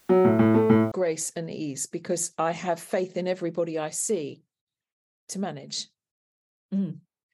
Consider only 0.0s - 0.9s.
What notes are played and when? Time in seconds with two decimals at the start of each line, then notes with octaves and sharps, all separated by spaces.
0.09 F#3
0.25 A2
0.39 A2
0.54 A3
0.70 A2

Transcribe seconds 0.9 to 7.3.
grace and ease because I have faith in everybody I see to manage. Mm.